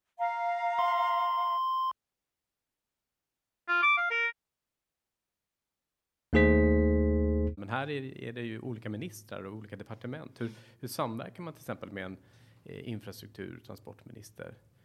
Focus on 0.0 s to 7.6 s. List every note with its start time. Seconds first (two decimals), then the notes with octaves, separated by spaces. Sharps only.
0.17 F5 A#5
0.79 C6
3.68 F4
3.82 D6
3.97 F5
4.11 A#4
6.33 D#2 A3 D#4 G#4 C5 B6